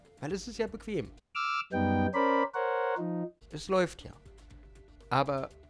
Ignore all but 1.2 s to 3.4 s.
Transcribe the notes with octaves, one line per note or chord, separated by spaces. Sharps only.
D6 E6 F6
F#2 G3 B3 D#4 G5
C#4 A#4 C5 D5 B5
A#4 C5 C#5 F#5
F3 D#4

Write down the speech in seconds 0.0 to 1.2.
Weil es ist ja bequem.